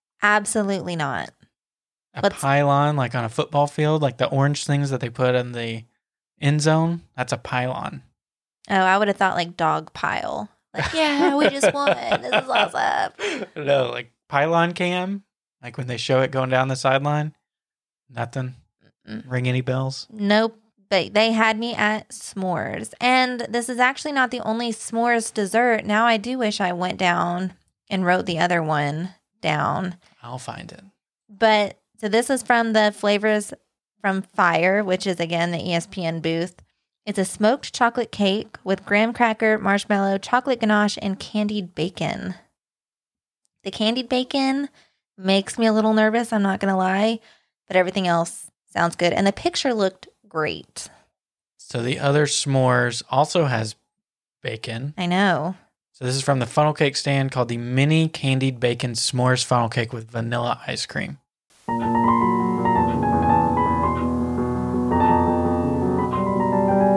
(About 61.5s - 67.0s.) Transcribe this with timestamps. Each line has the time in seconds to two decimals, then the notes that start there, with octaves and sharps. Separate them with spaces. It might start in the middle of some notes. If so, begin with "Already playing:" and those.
61.68 A#2 A#5
61.82 A5
61.85 A#2
61.95 A#5
62.04 A#2 B5 C6
62.21 F#3 B5
62.40 F#3
62.58 A#2
62.65 A#5
62.75 E2 A5
62.94 C#3
63.03 G#5
63.12 E2
63.22 G#5
63.29 E2 A5
63.47 E2
63.57 B5
63.66 E2
63.83 B2 C6
64.02 B2
64.20 B2
64.38 B2
64.55 F#3
64.74 B2
64.91 F2 A#5
65.00 A5
65.08 F2 A#5
65.27 F2
65.45 F2
65.63 C#3
65.82 F#3
65.98 B2 B5
66.13 C6
66.17 G3
66.26 B5
66.35 B2 A#5
66.52 G3 A5
66.68 G3 G5
66.80 G#5